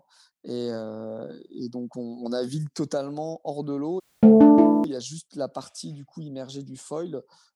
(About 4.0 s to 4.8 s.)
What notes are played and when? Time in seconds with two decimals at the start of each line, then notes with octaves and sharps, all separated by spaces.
4.23 A3
4.41 D4
4.58 E4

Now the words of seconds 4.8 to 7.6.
Il y a juste la partie du coup immergée du foil